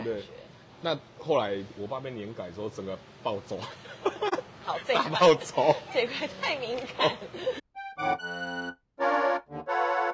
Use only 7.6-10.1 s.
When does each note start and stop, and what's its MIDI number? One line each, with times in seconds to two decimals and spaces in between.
7.76 7.92 79
7.98 8.13 41
7.98 8.13 45
7.98 8.13 51
7.98 8.13 78
7.98 8.13 86
8.19 8.69 41
8.19 8.69 90
9.00 9.36 61
9.00 9.36 62
9.00 9.36 65
9.00 9.36 70
9.00 9.36 73
9.00 9.36 74
9.49 9.60 39
9.49 9.60 50
9.68 10.10 65
9.68 10.10 69
9.68 10.10 71
9.68 10.10 73
9.68 10.10 78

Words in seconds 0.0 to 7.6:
对那后来我爸被年改之后，整个暴走，好，大暴走，这一块太敏感，